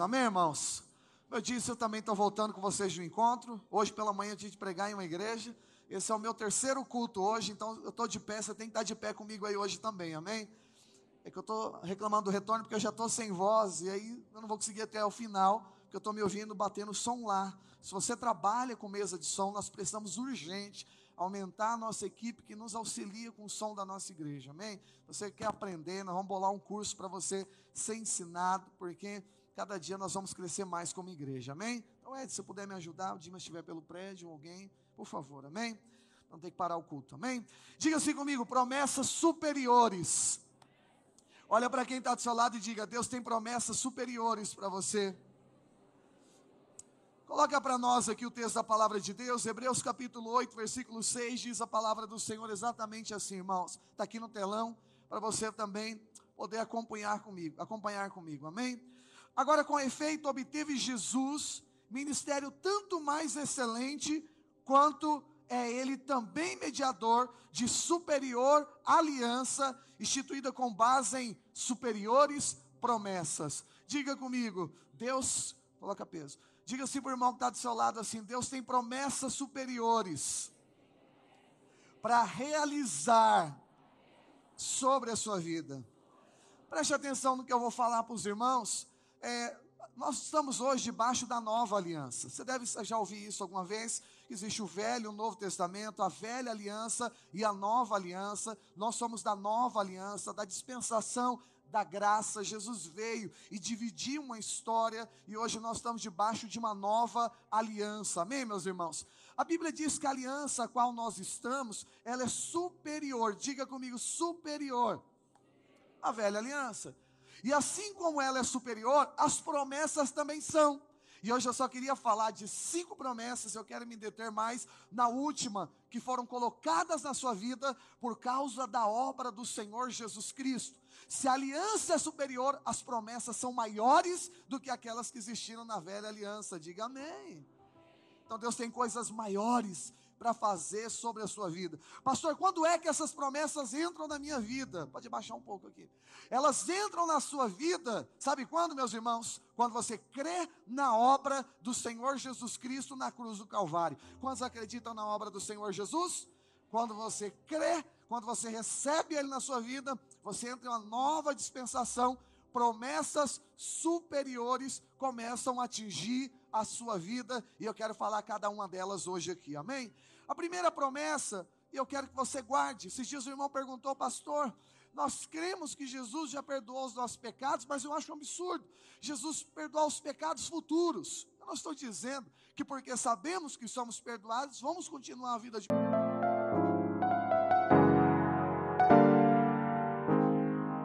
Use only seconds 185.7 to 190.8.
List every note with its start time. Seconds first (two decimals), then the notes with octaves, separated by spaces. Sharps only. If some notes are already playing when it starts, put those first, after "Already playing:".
Already playing: A#2 F3 A3 C4 D5
185.93 E5
186.23 F5
186.52 G#2 F3 G#3 C#4 E4
187.02 F#5
187.11 F5
187.31 E5
187.51 F#5
187.70 F#2 C#3 E3 G#3 F#5
188.80 F#5
188.90 D3 G3 A#3 D4 F5
190.08 D#3 G#3 C4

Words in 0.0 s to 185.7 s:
Amém, irmãos? Eu disse, eu também estou voltando com vocês de um encontro. Hoje pela manhã tive de pregar em uma igreja. Esse é o meu terceiro culto hoje, então eu estou de pé, você tem que estar de pé comigo aí hoje também, amém? É que eu estou reclamando do retorno porque eu já estou sem voz e aí eu não vou conseguir até o final, porque eu estou me ouvindo batendo som lá. Se você trabalha com mesa de som, nós precisamos urgente aumentar a nossa equipe que nos auxilia com o som da nossa igreja, amém? Você quer aprender, nós vamos bolar um curso para você ser ensinado, porque cada dia nós vamos crescer mais como igreja, amém? Então, Ed, se puder me ajudar, o Dimas estiver pelo prédio, alguém, por favor, amém? Não tem que parar o culto, amém? Diga assim comigo: promessas superiores. Olha para quem está do seu lado e diga: Deus tem promessas superiores para você. Coloca para nós aqui o texto da palavra de Deus, Hebreus capítulo 8, versículo 6, diz a palavra do Senhor exatamente assim, irmãos. Está aqui no telão, para você também poder acompanhar comigo, acompanhar comigo, amém? Agora, com efeito, obteve Jesus ministério tanto mais excelente, quanto é ele também mediador de superior aliança, instituída com base em superiores promessas. Diga comigo, Deus, coloca peso. Diga assim para o irmão que está do seu lado assim: Deus tem promessas superiores para realizar sobre a sua vida. Preste atenção no que eu vou falar para os irmãos. É, nós estamos hoje debaixo da nova aliança. Você deve já ouvir isso alguma vez. Existe o velho o novo testamento, a velha aliança e a nova aliança. Nós somos da nova aliança, da dispensação da graça, Jesus veio e dividiu uma história e hoje nós estamos debaixo de uma nova aliança. Amém, meus irmãos? A Bíblia diz que a aliança a qual nós estamos, ela é superior. Diga comigo, superior. A velha aliança. E assim como ela é superior, as promessas também são. E hoje eu só queria falar de cinco promessas, eu quero me deter mais na última, que foram colocadas na sua vida por causa da obra do Senhor Jesus Cristo. Se a aliança é superior, as promessas são maiores do que aquelas que existiram na velha aliança. Diga amém. Então Deus tem coisas maiores para fazer sobre a sua vida. Pastor, quando é que essas promessas entram na minha vida? Pode baixar um pouco aqui. Elas entram na sua vida, sabe quando, meus irmãos? Quando você crê na obra do Senhor Jesus Cristo na cruz do Calvário. Quantos acreditam na obra do Senhor Jesus? Quando você crê, quando você recebe Ele na sua vida, você entra em uma nova dispensação, promessas superiores começam a atingir a sua vida, e eu quero falar cada uma delas hoje aqui, amém? A primeira promessa, e eu quero que você guarde. Esses dias o irmão perguntou, pastor, nós cremos que Jesus já perdoou os nossos pecados, mas eu acho um absurdo. Jesus perdoar os pecados futuros. Eu não estou dizendo que porque sabemos que somos perdoados, vamos continuar a vida de